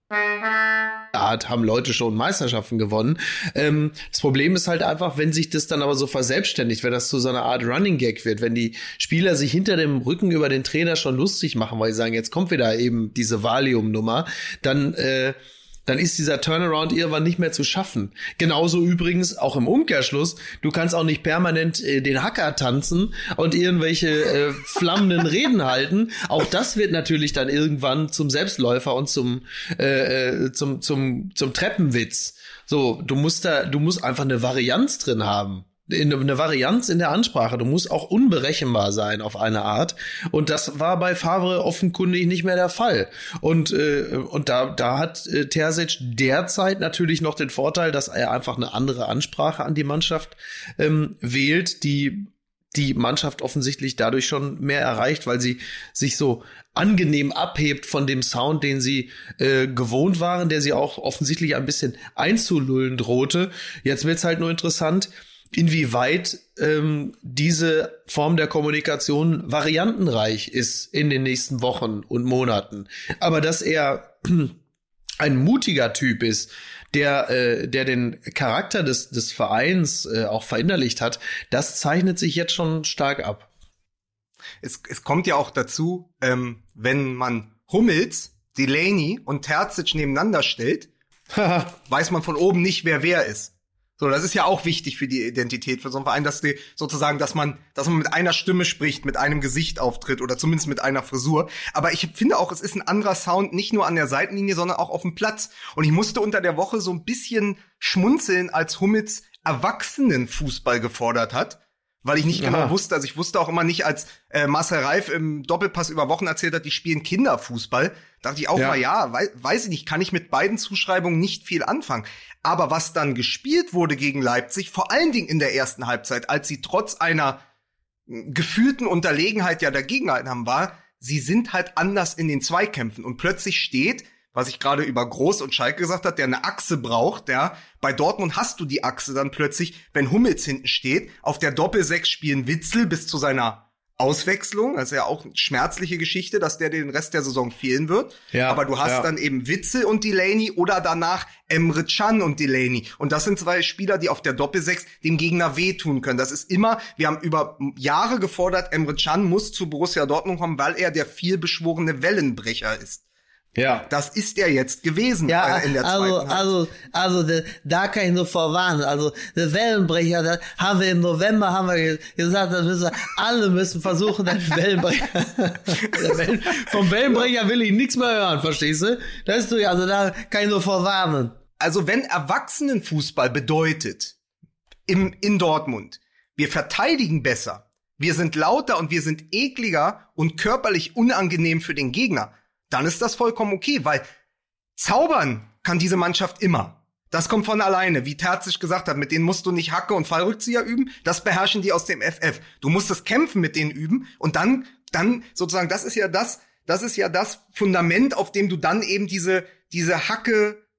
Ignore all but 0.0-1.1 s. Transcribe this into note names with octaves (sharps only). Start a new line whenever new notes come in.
G#3
A3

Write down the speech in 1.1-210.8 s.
Art haben Leute schon Meisterschaften gewonnen. Ähm, das Problem ist halt einfach, wenn sich das dann aber so verselbstständigt, wenn das zu so einer Art Running Gag wird, wenn die Spieler sich hinter dem Rücken über den Trainer schon lustig machen, weil sie sagen, jetzt kommt wieder eben diese Valium-Nummer, dann äh, dann ist dieser Turnaround irgendwann nicht mehr zu schaffen. Genauso übrigens auch im Umkehrschluss, du kannst auch nicht permanent äh, den Hacker tanzen und irgendwelche äh, flammenden Reden halten. Auch das wird natürlich dann irgendwann zum Selbstläufer und zum äh, äh, zum zum zum Treppenwitz. So, du musst da du musst einfach eine Varianz drin haben. Eine Varianz in der Ansprache. Du musst auch unberechenbar sein auf eine Art. Und das war bei Favre offenkundig nicht mehr der Fall. Und, äh, und da, da hat äh, Terzic derzeit natürlich noch den Vorteil, dass er einfach eine andere Ansprache an die Mannschaft ähm, wählt, die die Mannschaft offensichtlich dadurch schon mehr erreicht, weil sie sich so angenehm abhebt von dem Sound, den sie äh, gewohnt waren, der sie auch offensichtlich ein bisschen einzulullen drohte. Jetzt wird's halt nur interessant, inwieweit ähm, diese Form der Kommunikation variantenreich ist in den nächsten Wochen und Monaten. Aber dass er ein mutiger Typ ist, der, äh, der den Charakter des, des Vereins äh, auch verinnerlicht hat, das zeichnet sich jetzt schon stark ab. Es, es kommt ja auch dazu, ähm, wenn man Hummels, Delaney und Terzic nebeneinander stellt, weiß man von oben nicht, wer wer ist. So, das ist ja auch wichtig für die Identität für so einen Verein, dass die sozusagen, dass man, dass man mit einer Stimme spricht, mit einem Gesicht auftritt oder zumindest mit einer Frisur. Aber ich finde auch, es ist ein anderer Sound, nicht nur an der Seitenlinie, sondern auch auf dem Platz. Und ich musste unter der Woche so ein bisschen schmunzeln, als Hummels Erwachsenenfußball gefordert hat weil ich nicht Aha. genau wusste, also ich wusste auch immer nicht, als äh, Marcel Reif im Doppelpass über Wochen erzählt hat, die spielen Kinderfußball, dachte ich auch ja. mal, ja, weiß, weiß ich nicht, kann ich mit beiden Zuschreibungen nicht viel anfangen. Aber was dann gespielt wurde gegen Leipzig, vor allen Dingen in der ersten Halbzeit, als sie trotz einer gefühlten Unterlegenheit ja dagegen haben, war, sie sind halt anders in den Zweikämpfen und plötzlich steht was ich gerade über Groß und Schalke gesagt hat, der eine Achse braucht, ja. Bei Dortmund hast du die Achse dann plötzlich, wenn Hummels hinten steht. Auf der Doppelsechs spielen Witzel bis zu seiner Auswechslung. Das ist ja auch eine schmerzliche Geschichte, dass der den Rest der Saison fehlen wird. Ja, Aber du hast ja. dann eben Witzel und Delaney oder danach Emre Can und Delaney. Und das sind zwei Spieler, die auf der Doppelsechs dem Gegner wehtun können. Das ist immer, wir haben über Jahre gefordert, Emre Can muss zu Borussia Dortmund kommen, weil er der vielbeschworene Wellenbrecher ist. Ja. Das ist er jetzt gewesen ja, in der also, zweiten Also, also, de, da kann ich nur vorwarnen. Also, der Wellenbrecher, da haben wir im November haben wir gesagt, dass müssen alle müssen versuchen, den Wellenbrecher. Wellen, vom Wellenbrecher will ich nichts mehr hören, verstehst du? Das ist du, also da kann ich nur vorwarnen. Also, wenn Erwachsenenfußball bedeutet, im, in Dortmund, wir verteidigen besser, wir sind lauter und wir sind ekliger und körperlich unangenehm für den Gegner, dann ist das vollkommen okay, weil zaubern kann diese Mannschaft immer. Das kommt von alleine, wie Terzic gesagt hat, mit denen musst du nicht Hacke und Fallrückzieher üben, das beherrschen die aus dem FF. Du musst das Kämpfen mit denen üben und dann, dann sozusagen, das ist ja das, das ist ja das Fundament, auf dem du dann eben diese, diese Hacke,